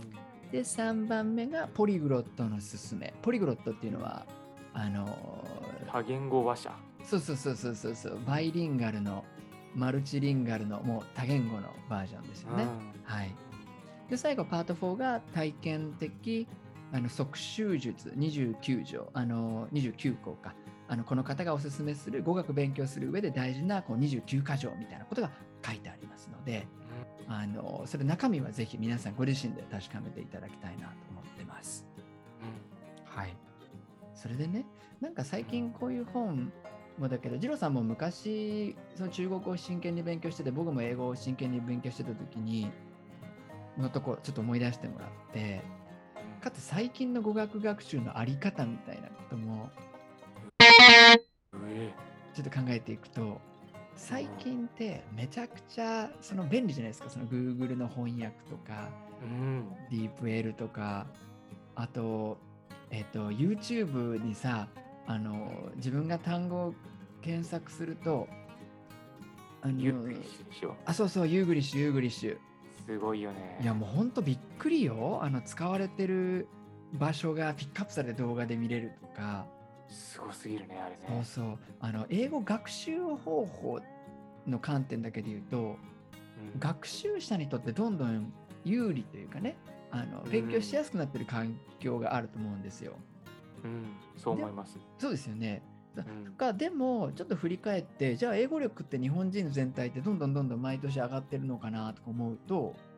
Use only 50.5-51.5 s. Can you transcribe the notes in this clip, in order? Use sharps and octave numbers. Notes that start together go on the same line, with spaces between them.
A#3
A#4
B3
A#3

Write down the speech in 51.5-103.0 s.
ちょっと考えていくと、最近ってめちゃくちゃその便利じゃないですか、その Google の翻訳とか、うん。DeepL とか、あと、えっ、と、YouTube にさ、あの、自分が単語を検索すると、あのゆっくり しよあ、そうそう、 YouGlish、YouGlish。う。すごいよね。いや、もうほんとびっくりよ。あの、使われてる場所がピックアップされて動画で見れるとか、すごすぎるね、あれね。そうそう、あの、英語学習方法の観点だけで言うと、うん学習者にとってどんどん有利というかね、あの勉強しやすくなってる環境があると思うんですよ。うん、そう思います。そうですよね。うんがでもちょっと振り返ってじゃあ英語力って日本人全体ってどんどんどんどん毎年上がってるのかなとか思うと、